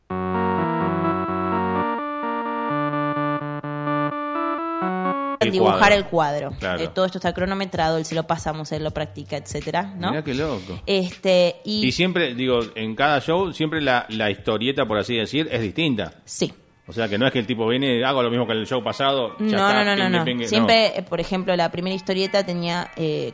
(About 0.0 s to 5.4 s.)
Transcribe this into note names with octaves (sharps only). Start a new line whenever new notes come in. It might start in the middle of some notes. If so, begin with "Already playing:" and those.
F#2
A#3
E3
F#2
E4
F#2
A#3
D4
D4
A#3
D4
D3
D4
D3
D3
D3
D4
D4
E4
E4
F#3
C#4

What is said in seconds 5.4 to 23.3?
El en dibujar cuadro. el cuadro. Claro. Eh, todo esto está cronometrado, él se lo pasamos, él lo practica, etcétera, ¿no? Mirá qué loco. Este y, Y siempre, digo, en cada show, siempre la, la historieta, por así decir, es distinta. sí. O sea, que no es que el tipo viene, hago lo mismo que el show pasado. ya No, está, no, no, no, pingue, no. pingue. Siempre, eh, por ejemplo, la primera historieta tenía eh,